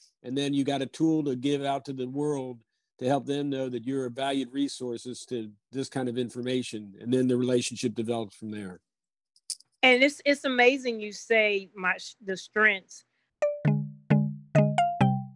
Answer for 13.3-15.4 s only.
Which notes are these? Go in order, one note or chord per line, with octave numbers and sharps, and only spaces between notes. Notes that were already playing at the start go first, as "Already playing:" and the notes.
D5
D3 G#3
D3 G#3
D3 G#3 D#5
F5
C3 G3 G5